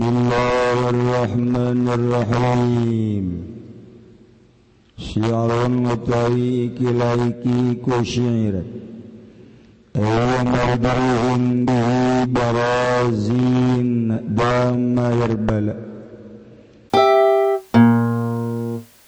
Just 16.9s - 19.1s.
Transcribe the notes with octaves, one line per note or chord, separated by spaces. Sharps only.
G4 E5
A#2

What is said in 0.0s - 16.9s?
الله الرحمن الرحيم. شعر وطريق إليك كشعر. أيام مربوع به برازين دام يربلأ